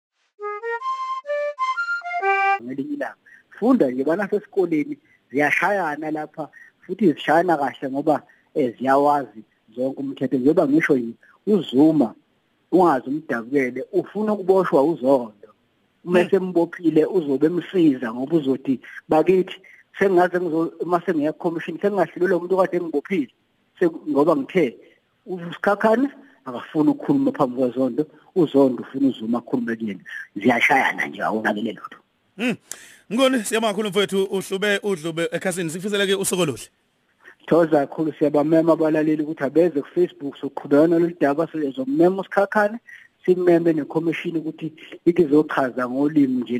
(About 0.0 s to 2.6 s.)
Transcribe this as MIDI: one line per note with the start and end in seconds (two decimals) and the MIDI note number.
0.38 0.58 68
0.61 0.76 70
0.81 1.18 84
1.24 1.48 74
1.59 1.73 84
1.75 2.02 89
2.03 2.18 77
2.22 2.54 67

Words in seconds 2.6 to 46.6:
ngelinye ilanga. Funda nje bana sesikoleni ziyashayana lapha futhi zishayana kahle ngoba ziyawazi zonke umthetho njengoba ngisho yini uzuma ungazi umdabukele ufuna ukuboshwa uzondo. Uma sembophile uzobe emsiza ngoba uzothi bakithi sengaze ngizo uma sengiya commission sengahlulelwa umuntu kade engibophile. Ngoba ngithe usikhakhane akafuni ukukhuluma phambi kwezondo uzondo ufuna uzuma akhulume kuyena. Ziyashayana nje awunakele lutho. Mm. Ngoni siyabonga kakhulu mfowethu. Uhlube udlube ekhasini. Sifisela ke usokolohle. Thoza kakhulu siyabamema abalaleli ukuthi abeze ku Facebook soqhubekana loludaba sizomema usikhakhane simeme necommission ukuthi ikizochaza ngolimi nje